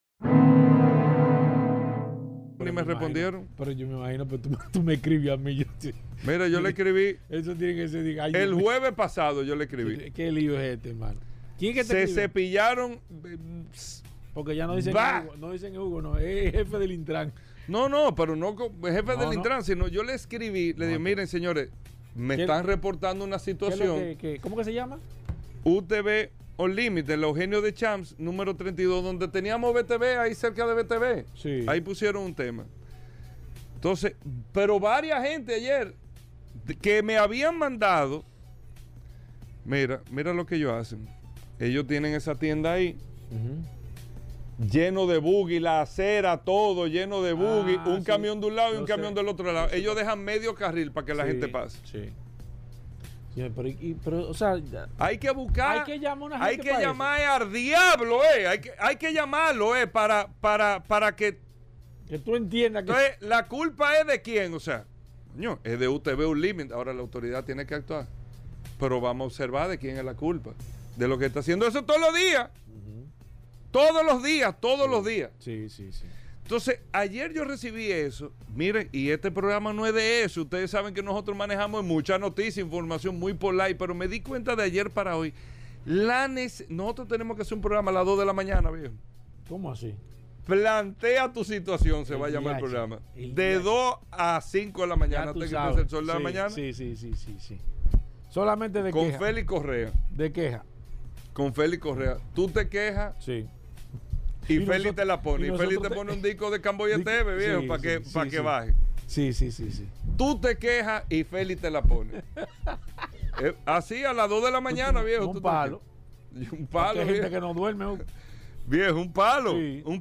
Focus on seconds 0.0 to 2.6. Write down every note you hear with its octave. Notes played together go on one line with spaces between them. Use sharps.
A#2 D3 D#3 A3 B3 C4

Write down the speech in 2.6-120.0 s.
ni me respondieron. pero yo me imagino, pero tú, tú me escribes a mí. Yo, Mira, yo le escribí eso tiene que ser. diga, ay, el me- jueves pasado, yo le escribí. ¿Qué lío es este, hermano? ¿Quién es que te Se escribe? cepillaron. Porque ya no dicen. Hugo, no dicen Hugo, no, es jefe del Intran. No, no, pero no jefe No, del no. Intran, sino yo le escribí, le dije, miren señores, me ¿Qué- están reportando una ¿Qué situación. que- que- ¿Cómo que se llama? UTV On Limit, el Eugenio de Champs, número 32, donde teníamos BTV, ahí cerca de BTV. Sí. Ahí pusieron un tema. Entonces, pero varias gente ayer que me habían mandado, mira, mira lo que ellos hacen. Ellos tienen esa tienda ahí, lleno de buggy, la acera, todo lleno de buggy, Ah, un sí. camión de un lado y un sé. camión del otro lado. Sé. Ellos dejan medio carril para que la Sí, gente pase. Sí. Pero, y- pero, o sea, Hay que buscar. Hay que llamar a una Hay que llamar al diablo, eh. Hay que, hay que llamarlo, eh, para, para, para que. que tú entiendas que. Entonces, la culpa es de quién, o sea, coño, es de UTV un límite. Ahora la autoridad tiene que actuar. Pero vamos a observar de quién es la culpa. De lo que está haciendo eso todos los días. Todos los días, todos los días. Sí, sí, sí. Entonces, ayer yo recibí eso. Miren, y este programa no es de eso. Ustedes saben que nosotros manejamos mucha noticia, información muy polite, pero me di cuenta de ayer para hoy. La nosotros tenemos que hacer un programa a las 2 de la mañana, viejo. ¿Cómo así? Plantea tu situación, se El va a llamar el programa. el De DH. 2 a 5 de la mañana. Hasta que el sol de la Sí, mañana. Sí, sí, sí, sí, sí. Solamente de Con queja. Félix Correa. De queja. Con Félix Correa. Tú te quejas Sí. Y, Y Félix te la pone. y Y, Félix te pone un disco de Camboya TV, viejo, sí, para que, sí, pa' sí, que baje. Sí, sí, sí, sí. Tú te quejas y Félix te la pone. Eh, así a las 2 de la mañana, viejo. Un tú palo. Un palo, hay gente que no duerme. Hugo. Viejo, un palo. Un